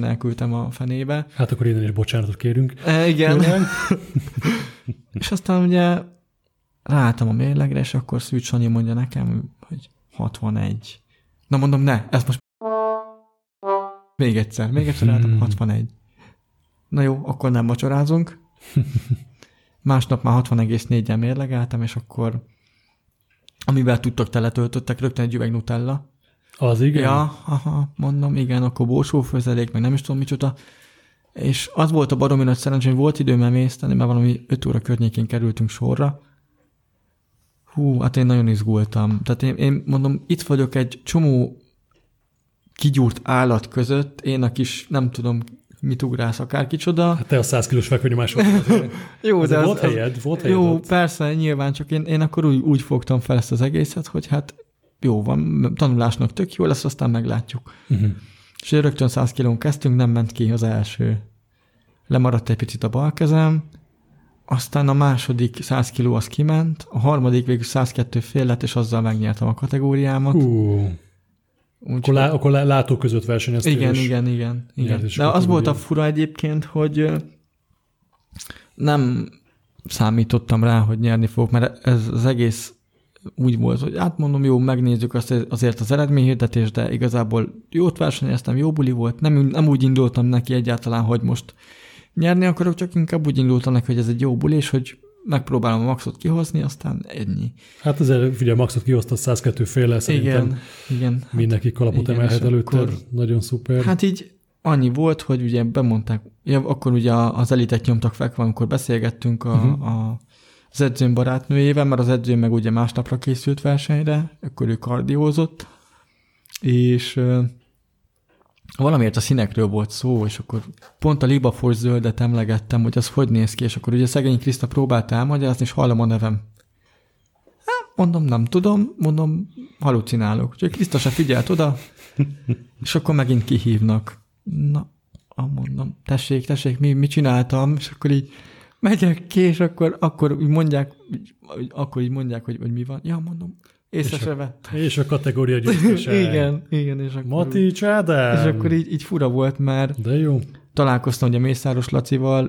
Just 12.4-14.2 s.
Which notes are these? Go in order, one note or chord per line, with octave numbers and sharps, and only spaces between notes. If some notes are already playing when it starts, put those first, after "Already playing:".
A3
G3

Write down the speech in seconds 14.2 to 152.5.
még egyszer. Még egyszer ráálltam, hmm. 61. Na jó, akkor nem vacsorázunk. Másnap már 60,4-en mérlegeltem, és akkor amivel tudtak teletöltöttek, rögtön egy üveg Nutella. Az igen? Ja, aha, mondom, igen, akkor bósófőzelék, meg nem is tudom micsoda. És az volt a baromi nagy szerencsém, hogy volt időm emészteni, mert valami 5 óra környékén kerültünk sorra. Hú, hát én nagyon izgultam. Tehát én, én mondom, itt vagyok egy csomó kigyúrt állat között, én a kis, nem tudom, mit ugrálsz, akár kicsoda. Hát te a 100 kilós fekvőnyomás Jó, de az, volt helyed, volt helyed Jó, ott. persze, nyilván, csak én, én akkor úgy, úgy fogtam fel ezt az egészet, hogy hát jó van, tanulásnak tök jó lesz, aztán meglátjuk. Uh-huh. És rögtön 100 kilón kezdtünk, nem ment ki az első. Lemaradt egy picit a bal kezem, aztán a második 100 kiló az kiment, a harmadik végül 102 fél lett, és azzal megnyertem a kategóriámat. Uh. Úgy, akkor, lá, akkor látó között versenyeztél. Igen, igen, igen. igen. De az volt a fura egyébként, hogy nem számítottam rá, hogy nyerni fogok, mert ez az egész úgy volt, hogy hát mondom, jó, megnézzük azt azért az eredményhirdetést, de igazából jót versenyeztem, jó buli volt, nem, nem úgy indultam neki egyáltalán, hogy most nyerni akarok, csak inkább úgy indultam neki, hogy ez egy jó buli, és hogy megpróbálom a maxot kihozni, aztán ennyi. Hát ezért ugye a maxot kihozta 102 féle, szerintem Igen, igen. mindenki kalapot igen, emelhet előtte, akkor- nagyon szuper. Hát így annyi volt, hogy ugye bemondták, ja, akkor ugye az elitet nyomtak fel, amikor beszélgettünk a, uh-huh. a, az edzőm barátnőjével, mert az edzőm meg ugye másnapra készült versenyre, akkor ő kardiózott, és valamiért a színekről volt szó, és akkor pont a Libaforce zöldet emlegettem, hogy az hogy néz ki, és akkor ugye szegény Kriszta próbálta elmagyarázni, és hallom a nevem. Hát, mondom, nem tudom, mondom, halucinálok. Úgyhogy Kriszta se figyelt oda, és akkor megint kihívnak. Na, ah, mondom, tessék, tessék, mi, mit csináltam? És akkor így megyek ki, és akkor, akkor úgy mondják, úgy- akkor így mondják, hogy, hogy mi van. Ja, mondom, észre És se a- vettem. És a kategória győztese. igen, igen, és akkor, Mati Csádám. és akkor így, így fura volt, mert De jó. találkoztam ugye Mészáros Lacival,